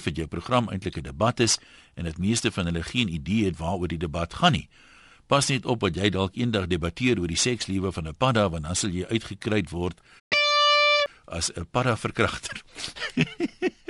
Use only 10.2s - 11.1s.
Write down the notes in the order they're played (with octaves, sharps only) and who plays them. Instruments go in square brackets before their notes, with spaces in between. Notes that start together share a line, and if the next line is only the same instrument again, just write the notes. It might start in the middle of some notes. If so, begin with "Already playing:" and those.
[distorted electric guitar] D5